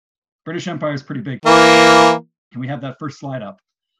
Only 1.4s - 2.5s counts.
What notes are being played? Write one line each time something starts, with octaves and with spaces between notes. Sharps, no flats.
E3 A#3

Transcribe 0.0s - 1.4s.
British Empire is pretty big.